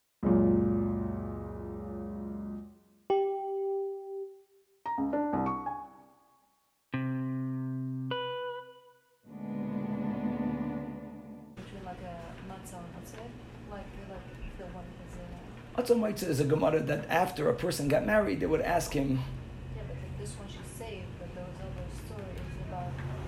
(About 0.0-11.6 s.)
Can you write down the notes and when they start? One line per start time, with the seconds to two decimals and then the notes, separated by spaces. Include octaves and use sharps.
0.23 C#2 F#2 A#2
3.10 G4
4.86 A#5
4.98 C#2
5.13 D4
5.33 C2
5.46 C#6
5.66 G#5
6.94 C3
8.11 B4
9.26 D2 A#2 C#3 G#3 B3 D4